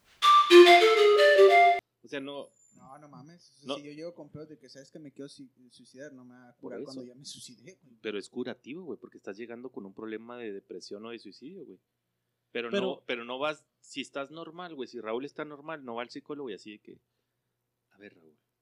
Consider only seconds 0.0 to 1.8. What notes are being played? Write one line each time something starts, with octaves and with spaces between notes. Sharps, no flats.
D6
F4
F5
A4
G#4
D5
G4
F5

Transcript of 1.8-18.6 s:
O sea, no. No, no mames. O sea, No. Si yo llego con pedos de que sabes que me quiero suicidar, no me va a Por curar eso. cuando ya me suicidé, güey. Pero es curativo, güey, porque estás llegando con un problema de depresión o de suicidio, güey. Pero, Pero- no, pero no vas, si estás normal, güey, si Raúl está normal, no va al psicólogo y así de que, a ver, Raúl,